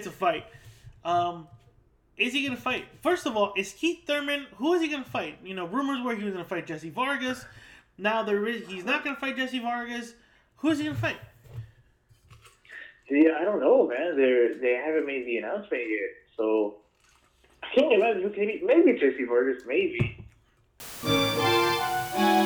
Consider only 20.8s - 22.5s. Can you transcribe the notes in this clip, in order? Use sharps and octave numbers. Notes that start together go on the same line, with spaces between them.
A1 D#3 C#4 D6
F4 A#4 G5 A5 C6 D6
F#5
G#3 E4 F#4 D5 F#5 G#5